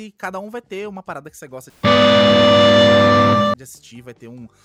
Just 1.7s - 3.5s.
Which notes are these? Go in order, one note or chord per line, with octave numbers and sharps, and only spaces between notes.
G#2 B3 D5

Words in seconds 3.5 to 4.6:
de assistir, vai ter um,